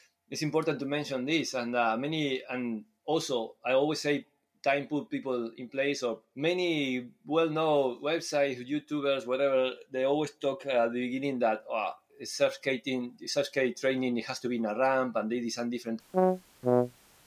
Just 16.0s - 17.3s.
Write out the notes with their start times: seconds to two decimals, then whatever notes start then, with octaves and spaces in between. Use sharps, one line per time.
16.15 F#3
16.65 B2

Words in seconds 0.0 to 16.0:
it's important to mention this. And uh, many, and also, I always say time put people in place. Or many well-known websites, YouTubers, whatever, they always talk at the beginning that oh, surf skating, surf skate training, it has to be in a ramp, and they design different